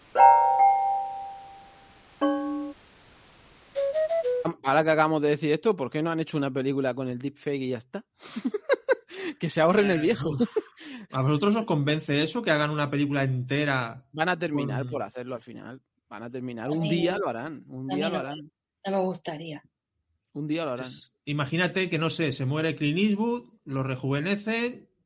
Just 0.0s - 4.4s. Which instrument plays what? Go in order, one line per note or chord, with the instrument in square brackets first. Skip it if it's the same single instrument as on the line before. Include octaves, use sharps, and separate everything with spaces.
[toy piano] B4 C5 D5 F#5 G5 A#5
G5
D4 C#5 C#6
[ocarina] C#5
D#5
E5
B4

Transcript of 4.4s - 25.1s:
ahora que acabamos de decir esto, ¿por qué no han hecho una película con el deepfake y ya está? que se ahorren el viejo. ¿A vosotros os convence eso? Que hagan una película entera. Van a terminar Con- por hacerlo al final. Van a terminar. A Un día lo harán. Un día lo harán. No me gustaría. Un día lo harán. Pues, imagínate que, no sé, se muere Clint Eastwood, lo rejuvenecen